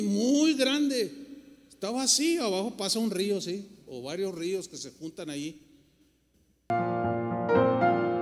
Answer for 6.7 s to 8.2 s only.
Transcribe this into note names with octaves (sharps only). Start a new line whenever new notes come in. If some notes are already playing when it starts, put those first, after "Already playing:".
Already playing: A#2 F4 F5
F3
A#2
F3
A#4
A#2 C4 C5
F3 F4 F5